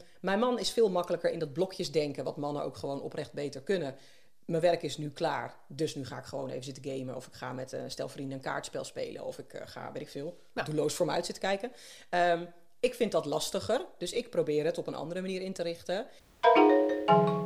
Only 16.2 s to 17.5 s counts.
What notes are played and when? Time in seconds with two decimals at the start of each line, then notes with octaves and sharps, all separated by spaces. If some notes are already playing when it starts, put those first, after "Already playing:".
16.43 A#4 B4 E5 F5 A#5 B5
16.55 D#4 F4 G#4 F#5 A#5
16.69 C#5
16.89 C5
17.08 D3 E3 F#3 G#4 E5 G#5
17.27 C#6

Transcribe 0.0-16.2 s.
mijn man is veel makkelijker in dat blokjes denken, wat mannen ook gewoon oprecht beter kunnen. Mijn werk is nu klaar, dus nu ga ik gewoon even zitten gamen. Of ik ga met een stel vrienden een kaartspel spelen. Of ik eh, ga, weet ik veel, Ja. doelloos voor me uit zitten kijken. Ehm, ik vind dat lastiger, dus ik probeer het op een andere manier in te richten.